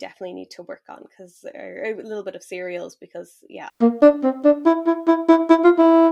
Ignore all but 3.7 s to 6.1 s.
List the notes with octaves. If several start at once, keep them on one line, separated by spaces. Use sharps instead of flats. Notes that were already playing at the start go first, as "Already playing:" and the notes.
A#3
D4
C4
D4
E4
E4
E4
E4
E4
F4
E4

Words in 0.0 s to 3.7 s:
definitely need to work on because uh, a little bit of cereals because yeah,